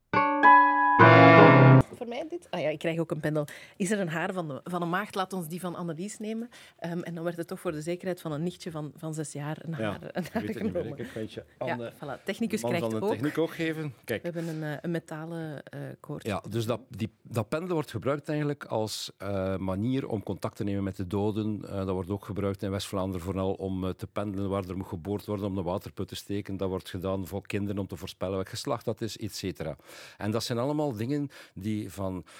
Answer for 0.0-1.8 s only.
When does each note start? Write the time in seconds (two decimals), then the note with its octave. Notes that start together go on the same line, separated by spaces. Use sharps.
0.13 D4 C#5
0.43 G#5 B5
0.99 A#2 E3 C#4 B4 F5 G5
1.38 C3 G#3 D4 A#4